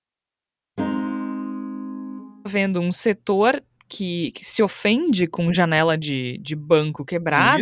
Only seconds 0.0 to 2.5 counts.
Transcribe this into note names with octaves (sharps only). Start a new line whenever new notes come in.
G#3 C4 D#4